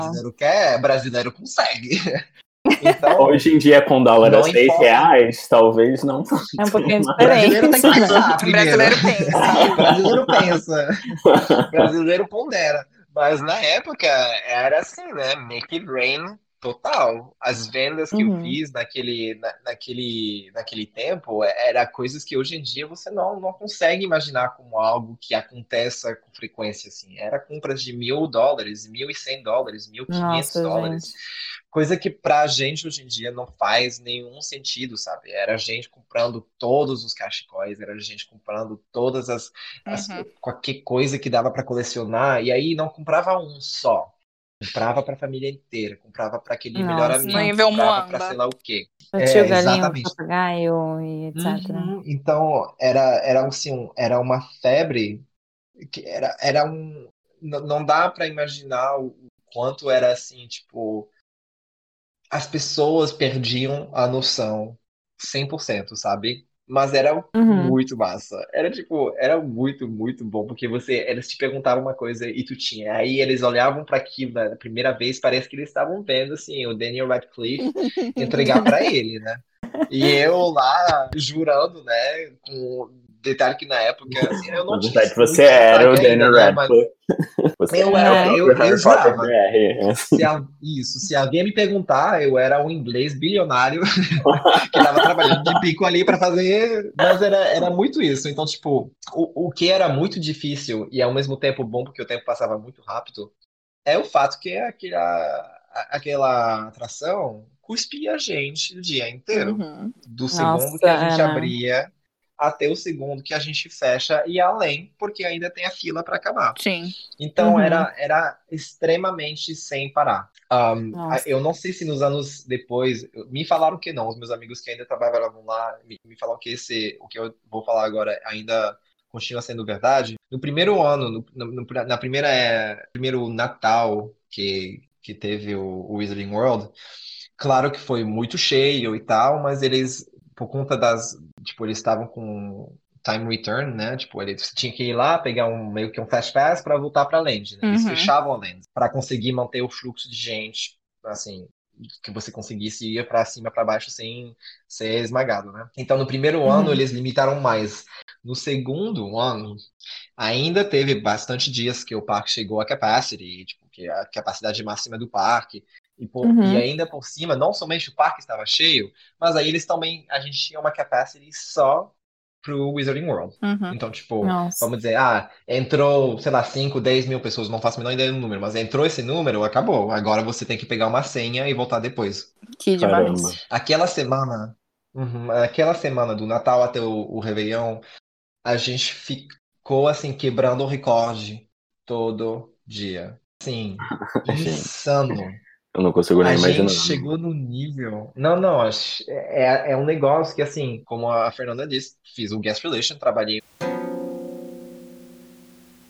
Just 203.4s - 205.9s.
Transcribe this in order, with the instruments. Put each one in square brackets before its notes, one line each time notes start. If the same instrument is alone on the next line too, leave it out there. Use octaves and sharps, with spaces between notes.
[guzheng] F3 F#3 B3 C#4